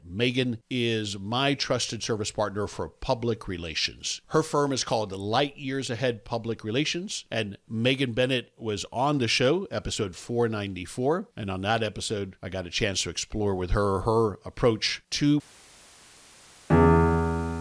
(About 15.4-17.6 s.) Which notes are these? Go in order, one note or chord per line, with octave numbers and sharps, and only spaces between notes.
E2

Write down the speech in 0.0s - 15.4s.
Megan is my trusted service partner for public relations. Her firm is called Light Years Ahead Public Relations, and Megan Bennett was on the show, episode 494. And on that episode, I got a chance to explore with her her approach to